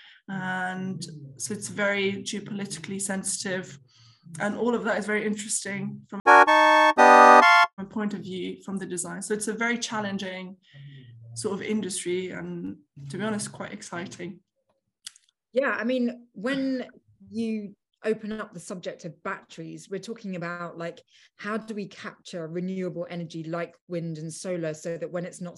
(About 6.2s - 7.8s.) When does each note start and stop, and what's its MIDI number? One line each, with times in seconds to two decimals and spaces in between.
6.27 6.42 62
6.27 6.42 66
6.27 6.42 70
6.27 6.42 80
6.47 6.90 63
6.47 6.90 81
6.47 6.90 85
6.98 7.40 59
6.98 7.40 62
6.98 7.40 67
6.98 7.40 75
6.98 7.40 87
7.42 7.63 77
7.42 7.63 81
7.42 7.63 84
7.42 7.63 85